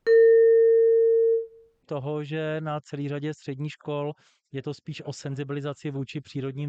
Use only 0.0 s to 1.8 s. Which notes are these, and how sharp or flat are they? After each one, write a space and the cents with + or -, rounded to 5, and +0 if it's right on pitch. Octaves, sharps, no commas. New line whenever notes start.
A#4 -40